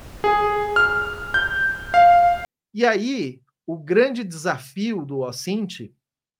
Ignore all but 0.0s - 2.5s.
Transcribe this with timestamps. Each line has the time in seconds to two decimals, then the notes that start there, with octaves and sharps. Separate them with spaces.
0.24 G#4
0.76 F6
1.34 G6
1.94 F5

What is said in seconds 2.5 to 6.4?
E aí, o grande desafio do OSINT